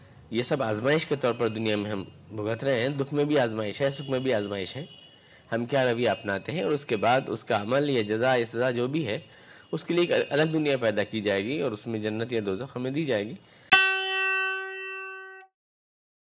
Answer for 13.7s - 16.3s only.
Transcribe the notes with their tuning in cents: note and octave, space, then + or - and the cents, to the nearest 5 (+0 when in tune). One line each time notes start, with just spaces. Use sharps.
G4 -45